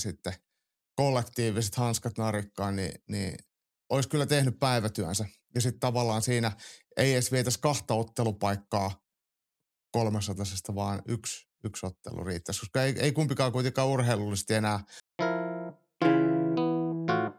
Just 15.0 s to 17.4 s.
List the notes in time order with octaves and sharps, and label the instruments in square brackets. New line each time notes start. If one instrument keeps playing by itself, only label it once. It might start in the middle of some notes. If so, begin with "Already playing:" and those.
[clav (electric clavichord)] F3 E4 A#4
[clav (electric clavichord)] C#3 F4 [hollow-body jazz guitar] E3 E4
[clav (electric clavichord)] B3
A2 F4 F#4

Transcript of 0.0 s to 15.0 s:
sitten kollektiiviset hanskat narikkaan, niin, niin olisi kyllä tehnyt päivätyönsä. Ja sitten tavallaan siinä ei edes vietäisi kahta ottelupaikkaa 300, vaan yksi, yksi ottelu riittäisi. Koska ei, ei kumpikaan kuitenkaan urheilullisesti enää